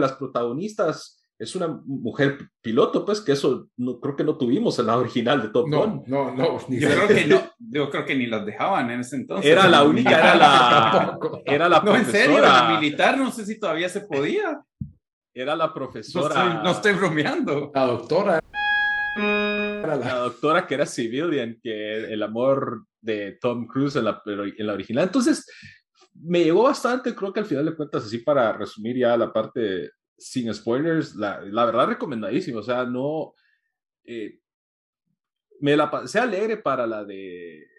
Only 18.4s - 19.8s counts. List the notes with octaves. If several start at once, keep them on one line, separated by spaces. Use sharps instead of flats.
G#5
G#3 D#6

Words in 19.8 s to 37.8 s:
era la. La doctora que era civilian, que el amor de Tom Cruise en la, en la original. Entonces, me llegó bastante, creo que al final de cuentas, así para resumir ya la parte sin spoilers, la, la verdad recomendadísimo, o sea, no... Eh, me la pasé alegre para la de